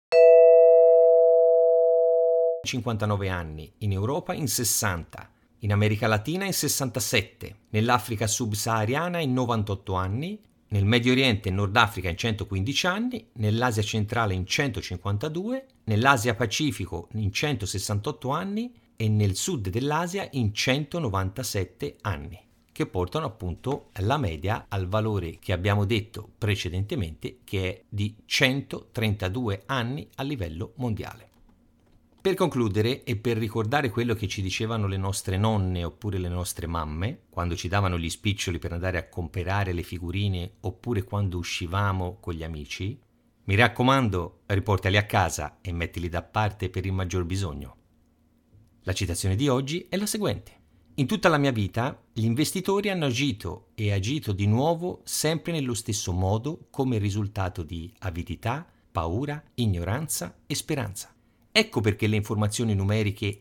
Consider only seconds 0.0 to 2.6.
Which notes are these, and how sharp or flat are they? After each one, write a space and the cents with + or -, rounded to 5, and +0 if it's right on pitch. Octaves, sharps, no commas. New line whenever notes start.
B4 +0 E5 +0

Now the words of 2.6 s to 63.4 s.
59 anni, in Europa in 60, in America Latina in 67, nell'Africa subsahariana in 98 anni nel Medio Oriente e Nord Africa in 115 anni, nell'Asia centrale in 152, nell'Asia Pacifico in 168 anni e nel sud dell'Asia in 197 anni, che portano appunto la media al valore che abbiamo detto precedentemente che è di 132 anni a livello mondiale. Per concludere e per ricordare quello che ci dicevano le nostre nonne oppure le nostre mamme, quando ci davano gli spiccioli per andare a comprare le figurine oppure quando uscivamo con gli amici, mi raccomando, riportali a casa e mettili da parte per il maggior bisogno. La citazione di oggi è la seguente. In tutta la mia vita gli investitori hanno agito e agito di nuovo sempre nello stesso modo come risultato di avidità, paura, ignoranza e speranza. Ecco perché le informazioni numeriche